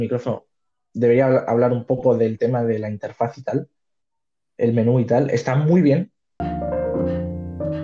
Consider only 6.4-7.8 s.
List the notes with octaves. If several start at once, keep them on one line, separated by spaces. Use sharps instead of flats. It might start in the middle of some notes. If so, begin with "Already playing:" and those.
Already playing: D#2 D3 F3 F5
D5
C5
A#4
F2 D3 F3 C4 C5
D#3 D5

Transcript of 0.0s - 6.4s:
micrófono, debería hablar un poco del tema de la interfaz y tal, el menú y tal. Está muy bien,